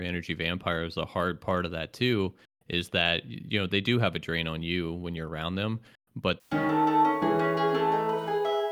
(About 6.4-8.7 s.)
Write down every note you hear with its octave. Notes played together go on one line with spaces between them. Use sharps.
D#3 C#4
A3
A3
C#4
E3 G#4
C#4
G#4
A3
D#4
B4
G#4
E5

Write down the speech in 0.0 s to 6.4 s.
energy vampires, a hard part of that too is that you know they do have a drain on you when you're around them. But